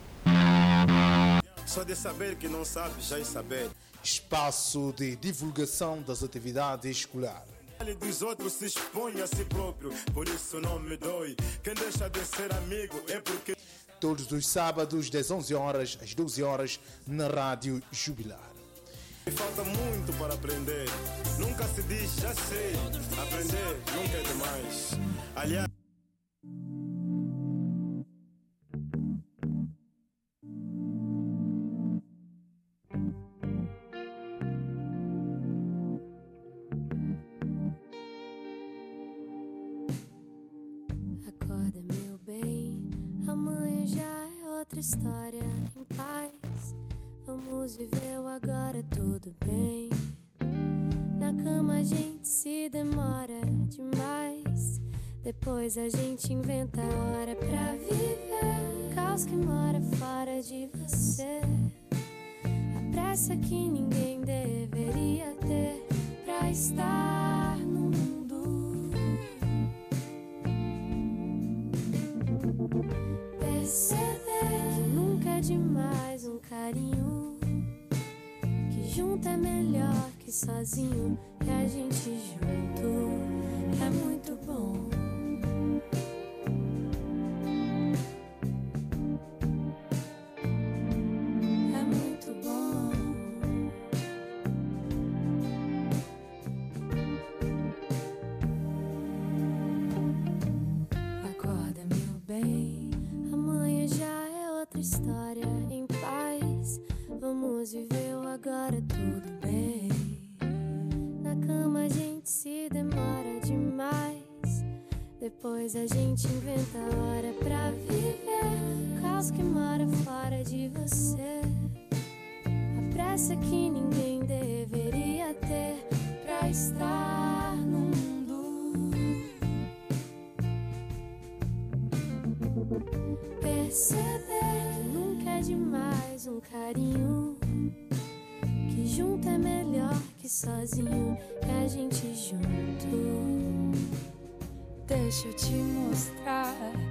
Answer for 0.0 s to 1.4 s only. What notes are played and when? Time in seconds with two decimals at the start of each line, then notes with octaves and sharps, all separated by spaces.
0.26 F2
0.88 F2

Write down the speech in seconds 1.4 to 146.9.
Só de saber que não sabe já é saber. Espaço de divulgação das atividades escolares. Ele dos outros se expõe a si próprio, por isso não me dói. Quem deixa de ser amigo é porque. Todos os sábados, das 11 horas às 12 horas, na Rádio Jubilar. Me falta muito para aprender. Nunca se diz já sei. Aprender nunca é demais. Aliás. Depois a gente inventa a hora pra viver. Caos que mora fora de você. A pressa que ninguém deveria ter pra estar no mundo. Perceber que nunca é demais um carinho. Que junto é melhor que sozinho. E a gente junto Depois a gente inventa hora pra viver. Caos que mora fora de você. A pressa que ninguém deveria ter pra estar no mundo. Perceber que nunca é demais um carinho. Que junto é melhor que sozinho. Que a gente junto. Deixa eu te mostrar,